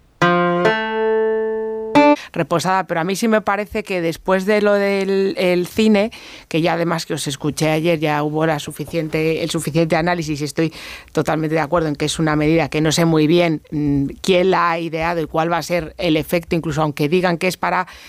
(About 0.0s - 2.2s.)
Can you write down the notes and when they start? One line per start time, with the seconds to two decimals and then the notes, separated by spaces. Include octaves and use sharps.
0.22 F3
0.65 A3
1.95 D4